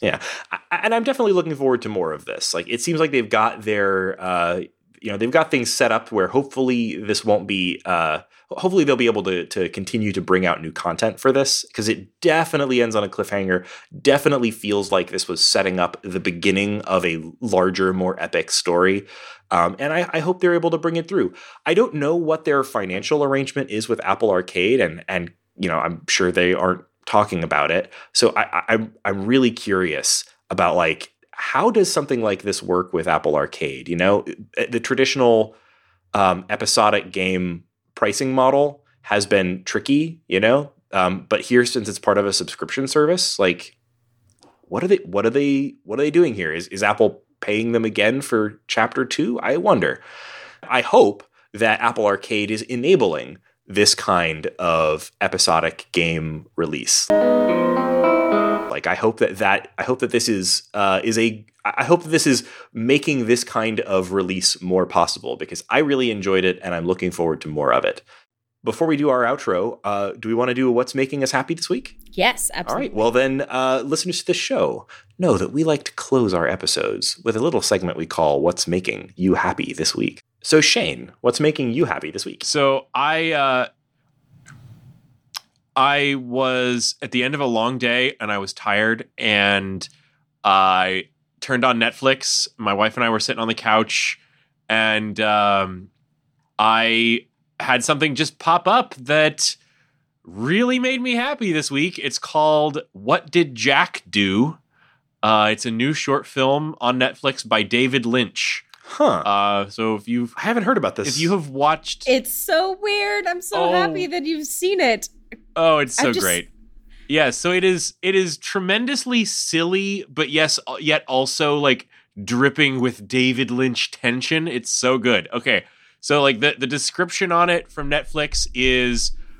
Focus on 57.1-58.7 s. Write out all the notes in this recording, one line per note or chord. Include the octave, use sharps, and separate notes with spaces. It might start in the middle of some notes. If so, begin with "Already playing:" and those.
Already playing: G#3 D#4
B3
F3
C4
E4
G#3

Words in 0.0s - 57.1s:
Yeah, I, and I'm definitely looking forward to more of this. Like, it seems like they've got their, uh, you know, they've got things set up where hopefully this won't be. Uh, hopefully they'll be able to to continue to bring out new content for this because it definitely ends on a cliffhanger. Definitely feels like this was setting up the beginning of a larger, more epic story. Um, and I, I, hope they're able to bring it through. I don't know what their financial arrangement is with Apple Arcade, and and you know I'm sure they aren't talking about it. So I, I'm I'm really curious about like how does something like this work with Apple Arcade? You know, the traditional um, episodic game pricing model has been tricky. You know, um, but here since it's part of a subscription service, like what are they what are they what are they doing here? Is is Apple paying them again for chapter two? I wonder. I hope that Apple Arcade is enabling this kind of episodic game release.